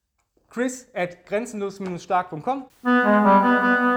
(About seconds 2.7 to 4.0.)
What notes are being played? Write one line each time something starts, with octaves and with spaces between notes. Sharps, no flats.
B3
G#3
G3
B3
B3
B3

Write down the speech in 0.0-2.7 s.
Chris at grenzenlos-stark.com.